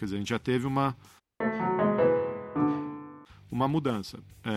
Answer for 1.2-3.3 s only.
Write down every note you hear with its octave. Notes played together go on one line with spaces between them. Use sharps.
A3
F#3
G#3
E3
D3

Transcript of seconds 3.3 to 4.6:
uma mudança.